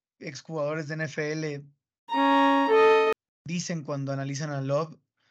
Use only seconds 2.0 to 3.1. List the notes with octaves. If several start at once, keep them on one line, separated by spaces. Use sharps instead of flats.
C#4 A#5
A4 D#5